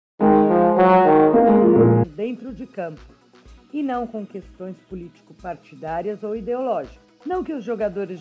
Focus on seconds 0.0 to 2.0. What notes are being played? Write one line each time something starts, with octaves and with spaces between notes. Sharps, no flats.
D#3 G#3
F3
F#3
D#3
A#3
G#3
F3
A#2